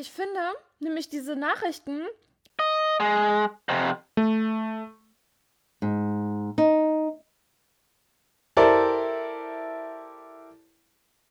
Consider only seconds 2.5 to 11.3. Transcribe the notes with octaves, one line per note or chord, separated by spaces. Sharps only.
D#5
G#3
F2 C3
A3
G#2
D#4
E4 G4 A4 A#4 C5 D5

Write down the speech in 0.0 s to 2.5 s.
ich finde nämlich diese Nachrichten,